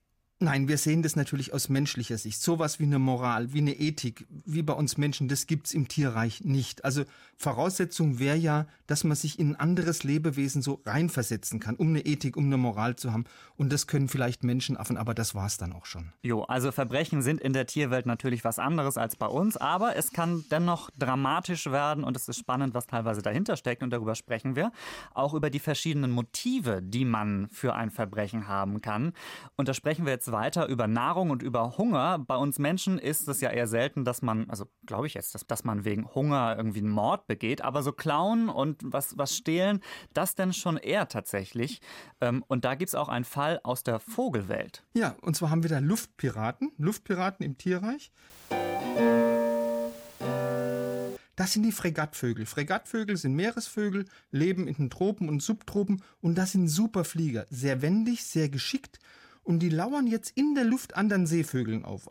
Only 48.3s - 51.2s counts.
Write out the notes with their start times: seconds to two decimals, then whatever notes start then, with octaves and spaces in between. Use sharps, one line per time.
48.51 G2 F3 F4 F#5 G5
48.79 B3 C4 D#4 F#4
48.96 A#3 G#4 D5
50.20 C3 G3 B3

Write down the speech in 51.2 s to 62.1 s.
Das sind die Fregattvögel. Fregattvögel sind Meeresvögel, leben in den Tropen und Subtropen und das sind super Flieger. Sehr wendig, sehr geschickt und die lauern jetzt in der Luft anderen Seevögeln auf.